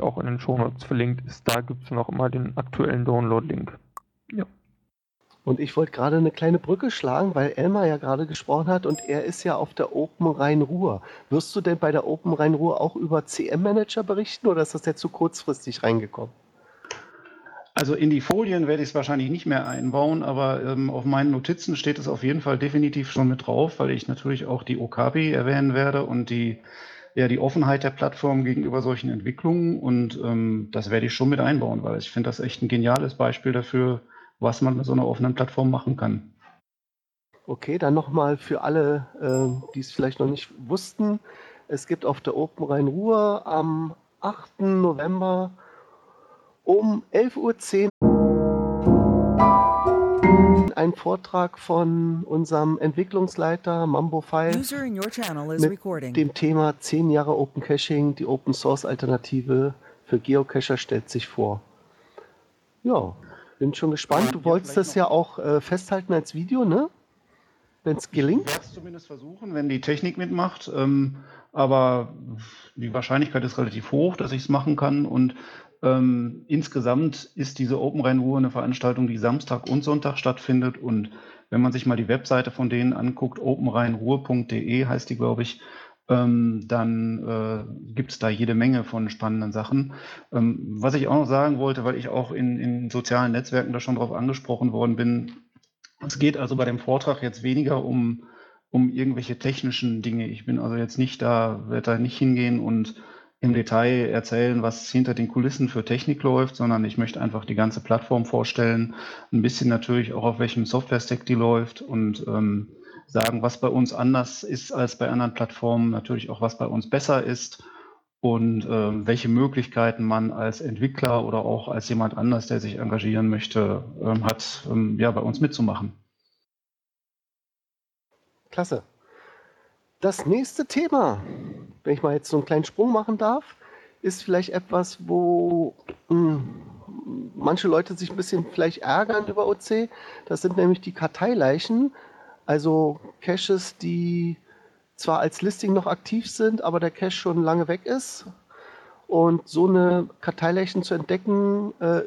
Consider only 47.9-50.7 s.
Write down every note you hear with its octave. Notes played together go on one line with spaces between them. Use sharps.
C#2 D#3
G#1 C#2
E5 G5 B5 D6
F#4 F5
E1 B1 G3 A#5 C7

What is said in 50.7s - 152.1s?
Uhr ein Vortrag von unserem Entwicklungsleiter Mambo File mit dem Thema 10 Jahre Open Caching, die Open Source Alternative für Geocacher stellt sich vor. Ja, bin schon gespannt. Du wolltest das ja auch äh, festhalten als Video, ne? Wenn es gelingt. Ich werde es zumindest versuchen, wenn die Technik mitmacht. Ähm, aber die Wahrscheinlichkeit ist relativ hoch, dass ich es machen kann. Und ähm, insgesamt ist diese Open Rhein-Ruhr eine Veranstaltung, die Samstag und Sonntag stattfindet. Und wenn man sich mal die Webseite von denen anguckt, openrheinruhr.de heißt die, glaube ich, ähm, dann äh, gibt es da jede Menge von spannenden Sachen. Ähm, was ich auch noch sagen wollte, weil ich auch in, in sozialen Netzwerken da schon drauf angesprochen worden bin, es geht also bei dem Vortrag jetzt weniger um, um irgendwelche technischen Dinge. Ich bin also jetzt nicht da, werde da nicht hingehen und im Detail erzählen, was hinter den Kulissen für Technik läuft, sondern ich möchte einfach die ganze Plattform vorstellen, ein bisschen natürlich auch auf welchem Software-Stack die läuft und ähm, sagen, was bei uns anders ist als bei anderen Plattformen, natürlich auch, was bei uns besser ist und ähm, welche Möglichkeiten man als Entwickler oder auch als jemand anders, der sich engagieren möchte, ähm, hat, ähm, ja, bei uns mitzumachen. Klasse. Das nächste Thema wenn ich mal jetzt so einen kleinen Sprung machen darf, ist vielleicht etwas, wo mh, hm, manche Leute sich ein bisschen vielleicht ärgern über OC. Das sind nämlich die Karteileichen, also Caches, die zwar als Listing noch aktiv sind, aber der Cache schon lange weg ist. Und so eine Karteileichen zu entdecken, äh,